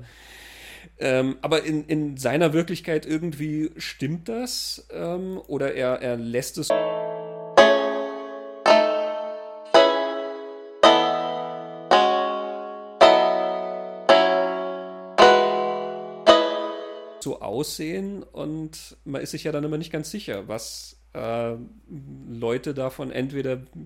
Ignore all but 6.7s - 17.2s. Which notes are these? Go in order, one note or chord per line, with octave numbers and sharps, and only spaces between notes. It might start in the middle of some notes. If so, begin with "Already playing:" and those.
Already playing: E3 A3 D#4 A4 C#5
A3 C#4 G#4 C#5
A3 D#4 A4
C#4 E4 G#4 B4
E3 B3 E4 A4 D#5
G#3 C#4 F#4
F#3 B3 E4 A4 D#5
F#3 C#4 E4
E3 G#3 C#4 F#4 B4
A3 E4 G#4 B4 D#5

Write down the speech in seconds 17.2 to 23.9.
so aussehen und man ist sich ja dann immer nicht ganz sicher, was äh, Leute davon entweder,